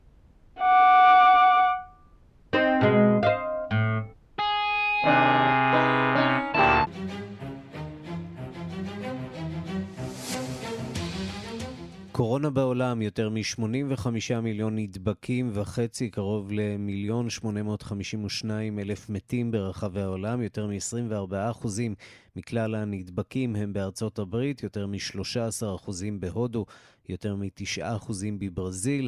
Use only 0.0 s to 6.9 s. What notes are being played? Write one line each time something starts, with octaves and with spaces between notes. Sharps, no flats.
F#5 D6
C4 D#4 C5
B2 G#3
C5 D#5 F5
A2
G#4
D#2 C3 D4
D#4 B4
C#4 D#4
D2 A#2 E4 G4 A5